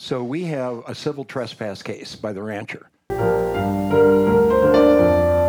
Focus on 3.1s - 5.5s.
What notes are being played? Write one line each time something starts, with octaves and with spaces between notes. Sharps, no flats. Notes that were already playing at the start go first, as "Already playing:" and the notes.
Already playing: A#1 G4
A#2 F3 A#4
G2 F5
D3 G3 A#4
D2 A#4
C5
D3 A#3 D4
D5
F2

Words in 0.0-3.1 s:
So we have a civil trespass case by the rancher.